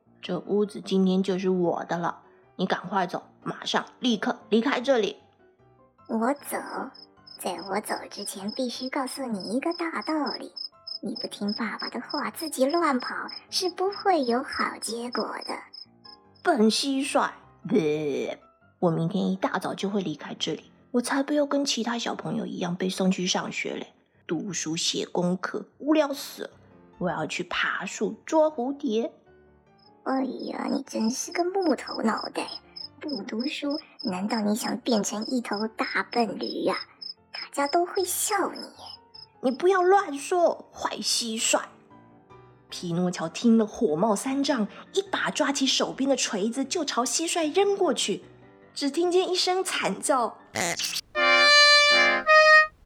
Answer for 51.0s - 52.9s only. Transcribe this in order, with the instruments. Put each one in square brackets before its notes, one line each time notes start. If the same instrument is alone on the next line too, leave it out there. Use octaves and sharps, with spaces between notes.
[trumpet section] C4 F4 D5
G#3 C4 F4
D#5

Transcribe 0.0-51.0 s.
：“这屋子今天就是我的了，你赶快走，马上立刻离开这里。”我走，在我走之前，必须告诉你一个大道理：你不听爸爸的话，自己乱跑，是不会有好结果的。笨蟋蟀，别！我明天一大早就会离开这里，我才不要跟其他小朋友一样被送去上学嘞，读书写功课，无聊死了。我要去爬树捉蝴蝶。哎呀，你真是个木头脑袋！不读书，难道你想变成一头大笨驴呀？大家都会笑你。你不要乱说，坏蟋蟀！匹诺乔听了，火冒三丈，一把抓起手边的锤子就朝蟋蟀扔过去。只听见一声惨叫，